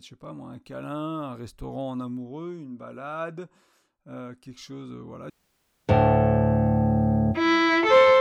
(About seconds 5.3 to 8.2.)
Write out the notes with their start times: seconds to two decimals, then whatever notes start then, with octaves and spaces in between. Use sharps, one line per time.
5.89 D2 A2
7.38 E4
7.86 A4 C5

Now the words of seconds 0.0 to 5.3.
être, je sais pas moi, un câlin, un restaurant en amoureux, une balade, euh, quelque chose, voilà,